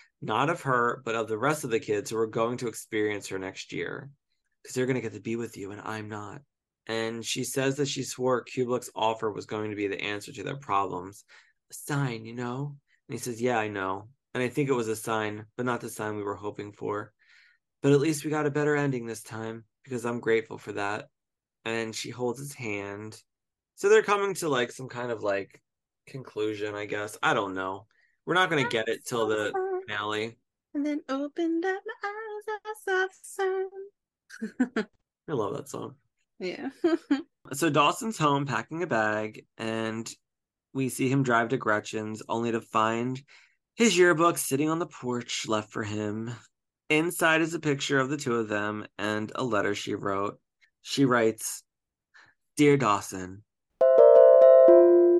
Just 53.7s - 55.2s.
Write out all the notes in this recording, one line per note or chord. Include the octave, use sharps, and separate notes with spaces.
C5 E5
A#4 D5
C5 E5
C5 E5
F4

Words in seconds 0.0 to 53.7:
not of her, but of the rest of the kids who are going to experience her next year. Because they're going to get to be with you, and I'm not. And she says that she swore Kubelik's offer was going to be the answer to their problems. A sign, you know? And he says, Yeah, I know. And I think it was a sign, but not the sign we were hoping for. But at least we got a better ending this time because I'm grateful for that. And she holds his hand. So they're coming to like some kind of like conclusion, I guess. I don't know. We're not going to get it till the finale. And then opened up my eyes, I saw the sun. I love that song. Yeah. So Dawson's home packing a bag, and we see him drive to Gretchen's only to find his yearbook sitting on the porch left for him. Inside is a picture of the two of them and a letter she wrote. She writes, Dear Dawson,